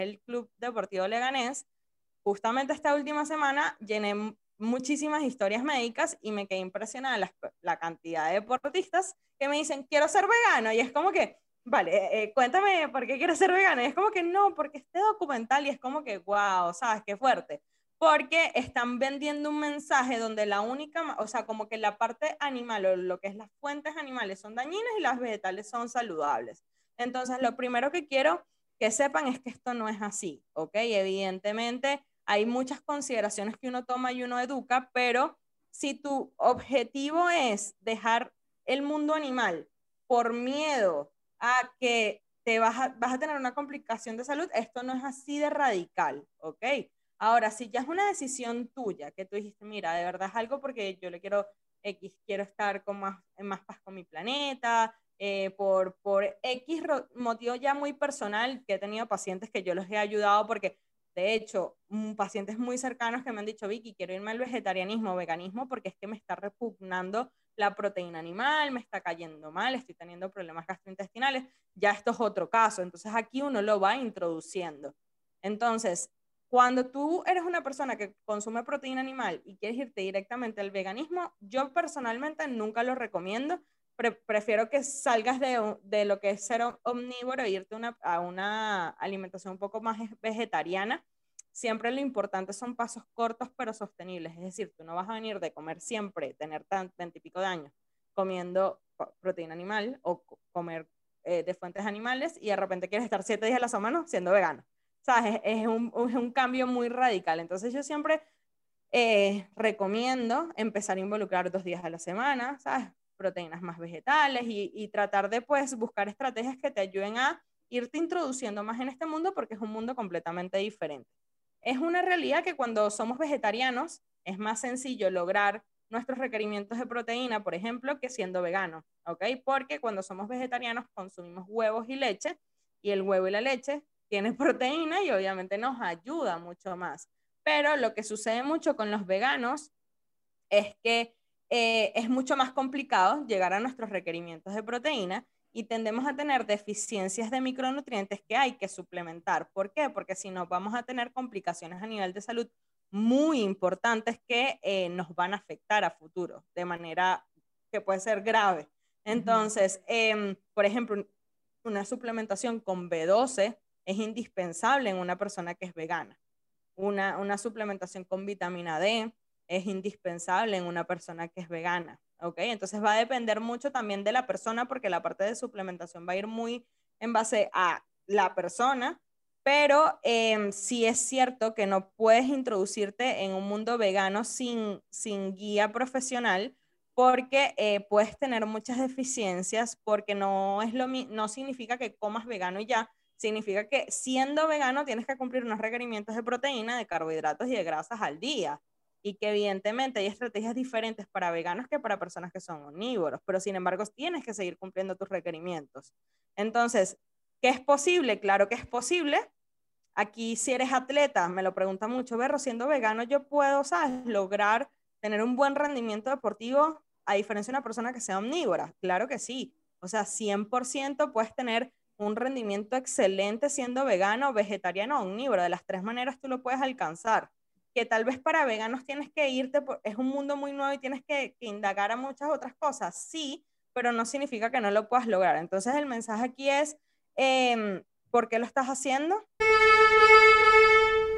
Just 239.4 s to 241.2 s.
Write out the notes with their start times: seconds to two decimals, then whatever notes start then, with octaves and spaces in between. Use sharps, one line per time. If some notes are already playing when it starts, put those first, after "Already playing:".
Already playing: A4
239.99 A4
240.43 A4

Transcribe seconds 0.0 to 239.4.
el Club Deportivo Leganés. Justamente esta última semana llené muchísimas historias médicas y me quedé impresionada la, cantidad de deportistas que me dicen, quiero ser vegano. Y es como que, vale, eh, eh, cuéntame por qué quieres ser vegana. Y es como que no, porque este documental y es como que, wow, ¿sabes? Qué fuerte. Porque están vendiendo un mensaje donde la única, o sea, como que la parte animal o lo que es las fuentes animales son dañinas y las vegetales son saludables. Entonces, lo primero que quiero que sepan es que esto no es así, ¿ok? Evidentemente, hay muchas consideraciones que uno toma y uno educa, pero si tu objetivo es dejar el mundo animal por miedo a que te vas a, vas a tener una complicación de salud, esto no es así de radical, ¿ok? Ahora, si ya es una decisión tuya, que tú dijiste, mira, de verdad es algo porque yo le quiero X, quiero estar con más, en más paz con mi planeta, eh, por, por X motivo ya muy personal, que he tenido pacientes que yo los he ayudado porque de hecho, mm, pacientes muy cercanos que me han dicho, Vicky, quiero irme al vegetarianismo o veganismo porque es que me está repugnando la proteína animal, me está cayendo mal, estoy teniendo problemas gastrointestinales, ya esto es otro caso. Entonces aquí uno lo va introduciendo. Entonces, cuando tú eres una persona que consume proteína animal y quieres irte directamente al veganismo, yo personalmente nunca lo recomiendo. prefiero que salgas de, lo que es ser omnívoro e irte a una alimentación un poco más vegetariana siempre lo importante son pasos cortos pero sostenibles. Es decir, tú no vas a venir de comer siempre, tener tan, veintipico de años comiendo proteína animal o comer eh, de fuentes animales y de repente quieres estar siete días a la semana siendo vegano. Es, un, cambio muy radical. Entonces yo siempre eh, recomiendo empezar a involucrar dos días a la semana, ¿sabes? Proteínas más vegetales y, y tratar de pues buscar estrategias que te ayuden a irte introduciendo más en este mundo porque es un mundo completamente diferente. Es una realidad que cuando somos vegetarianos es más sencillo lograr nuestros requerimientos de proteína, por ejemplo, que siendo vegano, ¿ok? Porque cuando somos vegetarianos consumimos huevos y leche y el huevo y la leche tienen proteína y obviamente nos ayuda mucho más. Pero lo que sucede mucho con los veganos es que eh, es mucho más complicado llegar a nuestros requerimientos de proteína y tendemos a tener deficiencias de micronutrientes que hay que suplementar. ¿Por qué? Porque si no, vamos a tener complicaciones a nivel de salud muy importantes que eh, nos van a afectar a futuro de manera que puede ser grave. Entonces, em, por ejemplo, una suplementación con B12 es indispensable en una persona que es vegana. Una, una suplementación con vitamina D es indispensable en una persona que es vegana. ¿ok? Entonces va a depender mucho también de la persona porque la parte de suplementación va a ir muy en base a la persona, pero eh, sí es cierto que no puedes introducirte en un mundo vegano sin, sin guía profesional porque eh, puedes tener muchas deficiencias porque no, es lo, no significa que comas vegano y ya, significa que siendo vegano tienes que cumplir unos requerimientos de proteína, de carbohidratos y de grasas al día y que evidentemente hay estrategias diferentes para veganos que para personas que son omnívoros, pero sin embargo tienes que seguir cumpliendo tus requerimientos. Entonces, ¿qué es posible? Claro que es posible. Aquí si eres atleta, me lo pregunta mucho, Berro, siendo vegano yo puedo. Lograr tener un buen rendimiento deportivo a diferencia de una persona que sea omnívora. Claro que sí. O sea, 100% puedes tener un rendimiento excelente siendo vegano, vegetariano o omnívoro. De las tres maneras tú lo puedes alcanzar que tal vez para veganos tienes que irte, es un mundo muy nuevo y tienes que, indagar a muchas otras cosas, sí, pero no significa que no lo puedas lograr. Entonces el mensaje aquí es, em, ¿por qué lo estás haciendo?